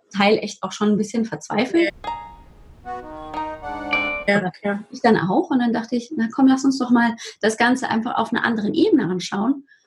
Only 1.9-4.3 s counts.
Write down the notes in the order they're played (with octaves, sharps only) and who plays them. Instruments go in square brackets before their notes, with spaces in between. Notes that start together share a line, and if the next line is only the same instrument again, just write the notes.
[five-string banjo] G#4 A#5
[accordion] B3 F#4
D#3
[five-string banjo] D#3 A#5 [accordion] D#4
[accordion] G#2 D4 F#5
[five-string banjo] A3 C4 [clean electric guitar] D5